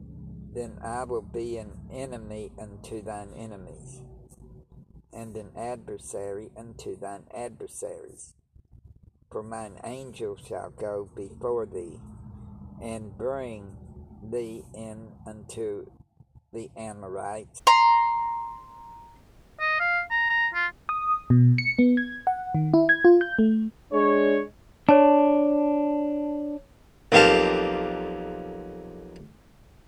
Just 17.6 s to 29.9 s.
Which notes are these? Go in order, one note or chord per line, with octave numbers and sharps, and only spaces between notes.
A#5 C6
D#5
F5
A#5
A#5
F4
D#6
B2
C#7
B3
G#6
F#5
D#3
E4
G#6
F4
G6
A3
G#3 D4 C#5
D4 C#5 A5
B1 F2 A#3 G4 F5 A5